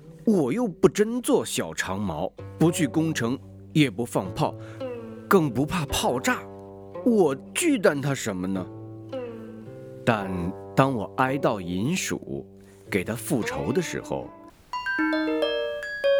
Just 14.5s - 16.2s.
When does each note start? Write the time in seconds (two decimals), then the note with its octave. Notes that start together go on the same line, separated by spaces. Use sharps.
14.73 B5
14.86 G6
14.99 D#4
15.13 D#5
15.27 A#4
15.42 D5
15.83 G#6
16.04 C#5